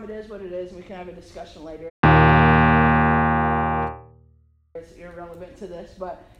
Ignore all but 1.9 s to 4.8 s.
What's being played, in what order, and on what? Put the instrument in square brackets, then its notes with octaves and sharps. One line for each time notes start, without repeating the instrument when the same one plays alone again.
[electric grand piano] D#2 A#2 A#3